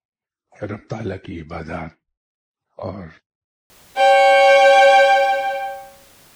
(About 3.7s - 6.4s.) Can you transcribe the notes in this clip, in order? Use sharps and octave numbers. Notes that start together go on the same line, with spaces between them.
C#5 G5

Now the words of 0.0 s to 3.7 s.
رب تعالیٰ کی عبادات اور